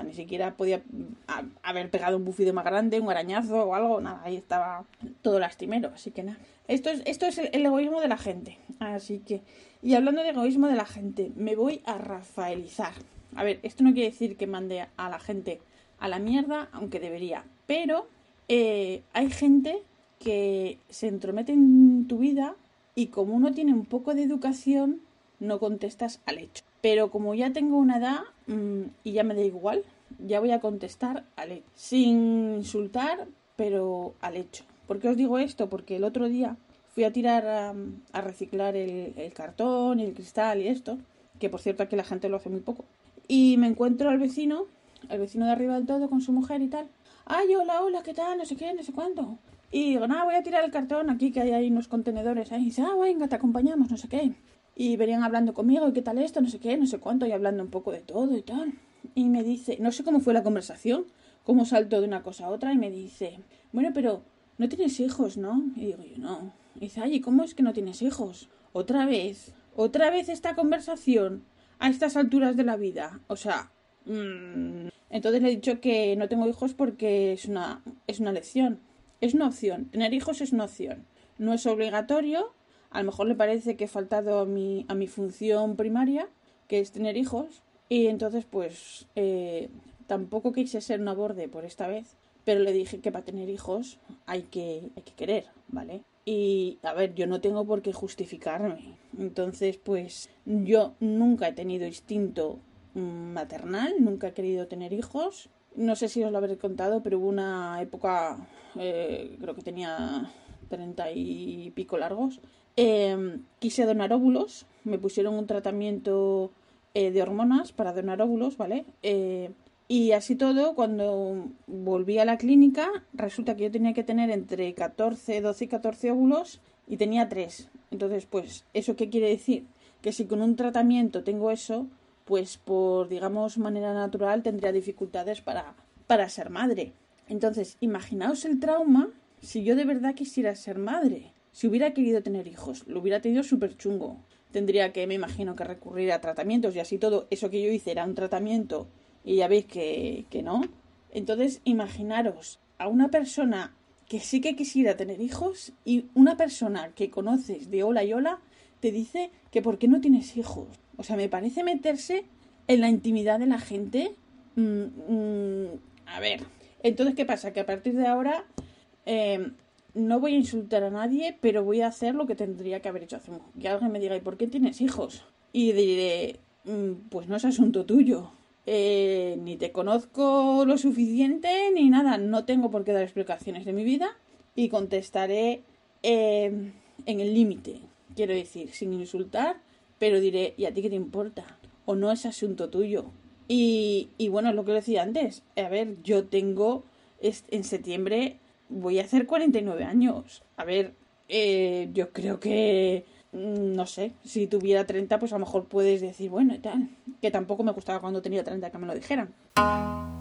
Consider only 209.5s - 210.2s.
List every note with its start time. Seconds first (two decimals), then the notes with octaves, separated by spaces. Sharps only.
209.57 E2 G#3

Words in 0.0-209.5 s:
ni siquiera podía haber pegado un bufido más grande, un arañazo o algo, nada, ahí estaba todo lastimero, así que nada. Esto es, esto es el, egoísmo de la gente, así que, y hablando de egoísmo de la gente, me voy a rafaelizar. A ver, esto no quiere decir que mande a la gente a la mierda, aunque debería, pero eh, hay gente que se entromete en tu vida y como uno tiene un poco de educación, no contestas al hecho. Pero como ya tengo una edad mm, y ya me da igual, ya voy a contestar al hecho. Sin insultar, pero al hecho. ¿Por qué os digo esto? Porque el otro día fui a tirar a, reciclar el, cartón y el cristal y esto, que por cierto aquí la gente lo hace muy poco. Y me encuentro al vecino, al vecino de arriba del todo con su mujer y tal. Ay, hola, hola, ¿qué tal? No sé qué, no sé cuánto. Y digo, nada, voy a tirar el cartón aquí que hay ahí unos contenedores ahí. Y dice, ah, venga, te acompañamos, no sé qué y venían hablando conmigo y qué tal esto, no sé qué, no sé cuánto, y hablando un poco de todo y tal. y me dice, no sé cómo fue la conversación, cómo saltó de una cosa a otra y me dice, bueno, pero no tienes hijos, ¿no? Y digo yo, no. Y dice, ay, ¿cómo es que no tienes hijos? Otra vez, otra vez esta conversación a estas alturas de la vida. O sea, mmm... entonces le he dicho que no tengo hijos porque es una, es una lección, es una opción. Tener hijos es una opción. No es obligatorio. A lo mejor le parece que he faltado a mi, a mi función primaria, que es tener hijos. Y entonces, pues, eh, tampoco quise ser una borde por esta vez. Pero le dije que para tener hijos hay que, hay que querer, ¿vale? Y a ver, yo no tengo por qué justificarme. Entonces, pues yo nunca he tenido instinto maternal, nunca he querido tener hijos. No sé si os lo habré contado, pero hubo una época, eh, creo que tenía treinta y pico largos. Eh, quise donar óvulos, me pusieron un tratamiento eh, de hormonas para donar óvulos, ¿vale? Eh, y así todo, cuando volví a la clínica, resulta que yo tenía que tener entre 14, 12 y 14 óvulos y tenía 3. Entonces, pues, ¿eso qué quiere decir? Que si con un tratamiento tengo eso, pues por, digamos, manera natural tendría dificultades para, para ser madre. Entonces, imaginaos el trauma si yo de verdad quisiera ser madre. Si hubiera querido tener hijos, lo hubiera tenido súper chungo. Tendría que, me imagino, que recurrir a tratamientos y así todo. Eso que yo hice era un tratamiento y ya veis que, que no. Entonces, imaginaros a una persona que sí que quisiera tener hijos y una persona que conoces de hola y hola te dice que por qué no tienes hijos. O sea, me parece meterse en la intimidad de la gente. Mm, mm, a ver, entonces, ¿qué pasa? Que a partir de ahora eh, no voy a insultar a nadie, pero voy a hacer lo que tendría que haber hecho hace un... Que alguien me diga, ¿y por qué tienes hijos? Y diré, mm, pues no es asunto tuyo. Eh, ni te conozco lo suficiente ni nada. No tengo por qué dar explicaciones de mi vida y contestaré eh, en el límite. Quiero decir, sin insultar, pero diré, ¿y a ti qué te importa? O no es asunto tuyo. Y, y bueno, es lo que decía antes. A ver, yo tengo en septiembre voy a hacer 49 años. A ver, eh, yo creo que Mm, no sé, si tuviera 30, pues a lo mejor puedes decir, bueno, y tal. Que tampoco me gustaba cuando tenía 30 que me lo dijeran.